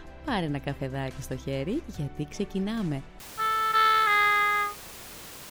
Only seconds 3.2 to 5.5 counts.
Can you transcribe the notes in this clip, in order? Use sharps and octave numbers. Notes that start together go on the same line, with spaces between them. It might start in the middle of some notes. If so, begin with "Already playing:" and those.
A4
A4
G#4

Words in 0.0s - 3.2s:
πάρε ένα καφεδάκι στο χέρι γιατί ξεκινάμε.